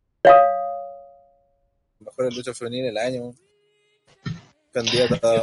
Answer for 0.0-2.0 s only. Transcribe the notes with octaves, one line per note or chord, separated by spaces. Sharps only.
C#5 F5 D#6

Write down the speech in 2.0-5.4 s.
mejores luchas femeninas del año. Candidata